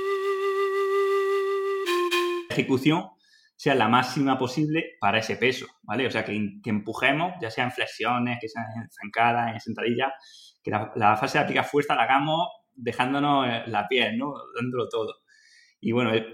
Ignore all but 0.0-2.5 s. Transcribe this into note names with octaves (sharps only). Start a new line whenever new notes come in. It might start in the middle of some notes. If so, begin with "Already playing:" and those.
Already playing: G4
F4
F4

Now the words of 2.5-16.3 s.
ejecución sea la máxima posible para ese peso, ¿vale? O sea, que, empujemos, ya sea en flexiones, que sean en zancadas, en sentadillas, que la, fase de aplicar fuerza la hagamos dejándonos eh, la piel, ¿no? Dándolo todo. Y bueno, e,